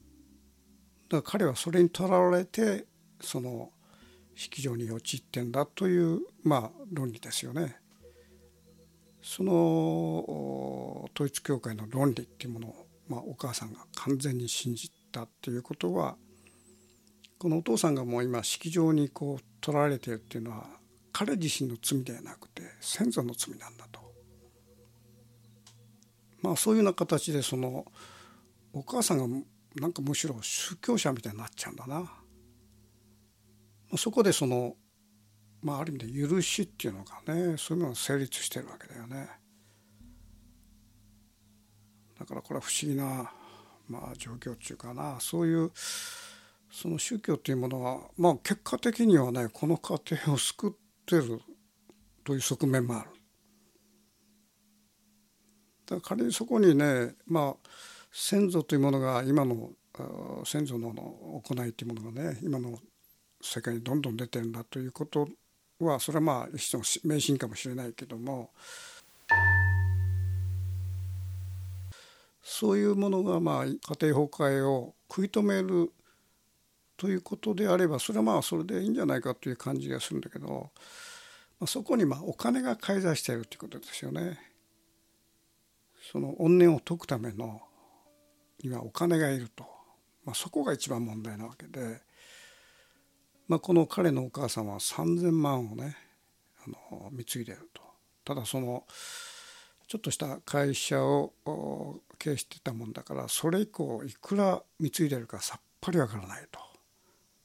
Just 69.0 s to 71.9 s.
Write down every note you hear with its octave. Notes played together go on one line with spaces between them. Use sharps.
F#2 A6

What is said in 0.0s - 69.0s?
だから彼はそれにとらわれてその式場に陥ってんだというまあ論理ですよね。その統一教会の論理っていうものを、まあ、お母さんが完全に信じたっていうことはこのお父さんがもう今式場にこう取られてるっていうのは彼自身の罪ではなくて先祖の罪なんだと。まあそういうような形でそのお母さんがなんかむしろ宗教者みたいになっちゃうんだな。そこでそのまあある意味で許しっていうのがねそういうのが成立してるわけだよね。だからこれは不思議な、まあ、状況っていうかなそういうその宗教っていうものはまあ結果的にはねこの家庭を救ってるという側面もある。だから仮にそこにねまあ先祖というものが今の先祖の行いというものがね今の世界にどんどん出てるんだということはそれはまあ一種の迷信かもしれないけども